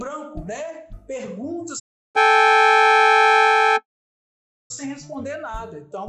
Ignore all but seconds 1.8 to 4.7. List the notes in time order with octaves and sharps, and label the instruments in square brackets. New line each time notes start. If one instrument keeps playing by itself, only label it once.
[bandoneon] A4 G5 G#5